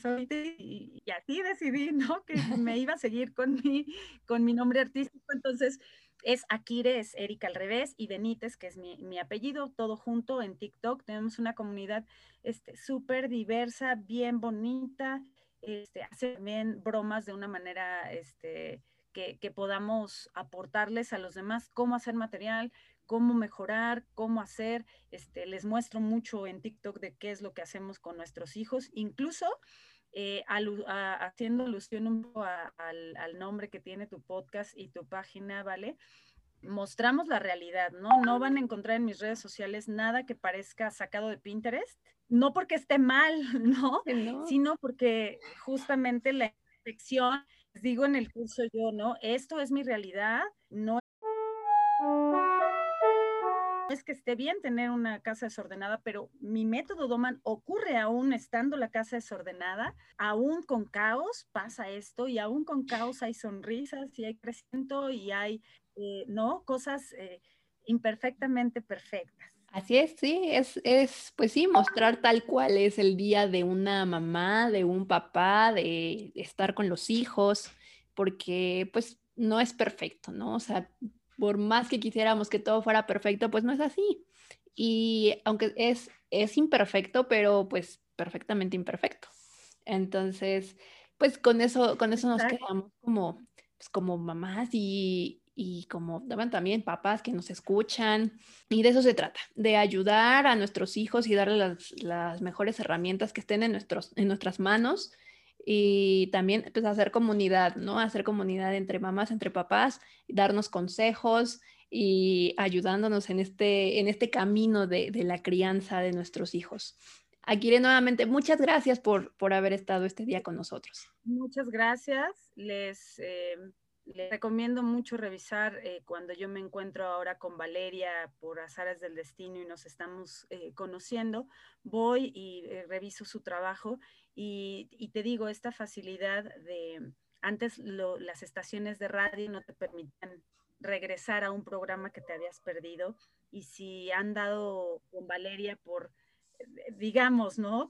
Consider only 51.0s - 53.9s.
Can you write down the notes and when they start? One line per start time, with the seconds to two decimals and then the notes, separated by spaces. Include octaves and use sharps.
51.23 A4
51.64 G#5
52.00 D4
52.32 F#4
52.61 E5
53.02 A4
53.42 F#4